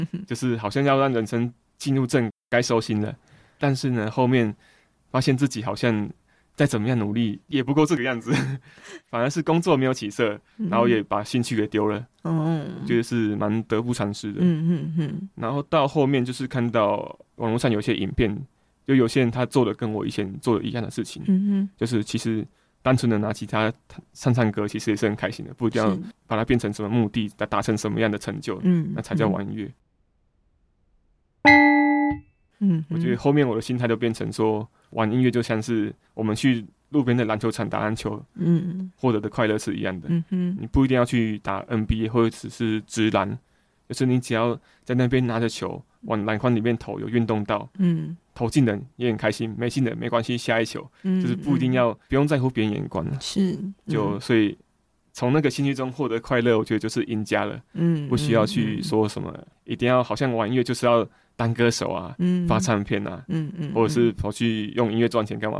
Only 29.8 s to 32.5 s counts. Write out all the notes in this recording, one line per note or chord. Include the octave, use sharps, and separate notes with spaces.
D4 G#5 B6 C7